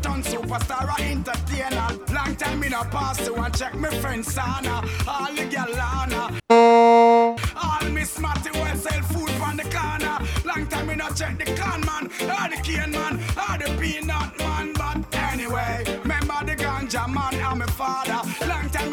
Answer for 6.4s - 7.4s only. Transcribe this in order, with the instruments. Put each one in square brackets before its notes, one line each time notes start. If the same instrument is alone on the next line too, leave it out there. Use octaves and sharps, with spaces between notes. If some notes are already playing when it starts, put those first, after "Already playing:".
[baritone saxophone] A#3